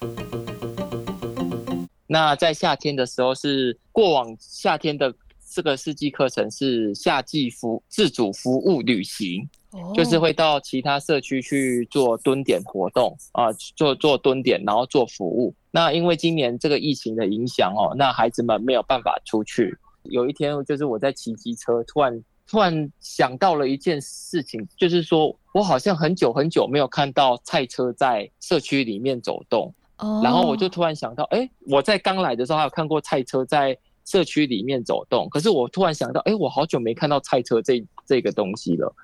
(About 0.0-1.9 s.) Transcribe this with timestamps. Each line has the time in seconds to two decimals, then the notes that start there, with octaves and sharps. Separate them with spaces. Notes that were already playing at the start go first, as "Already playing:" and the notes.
0.02 A#2
0.18 G#3 D#4
0.33 A#2
0.48 G#3 D#4
0.62 A#2
0.78 G3 D4
0.92 A#2
1.07 G3 D4
1.22 A#2
1.37 F3 C4
1.52 A#2
1.67 F3 C4